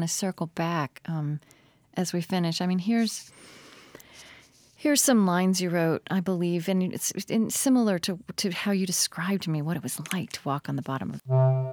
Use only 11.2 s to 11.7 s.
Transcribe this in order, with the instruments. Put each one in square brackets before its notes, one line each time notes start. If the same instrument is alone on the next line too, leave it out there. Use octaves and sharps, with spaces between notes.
[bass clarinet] C3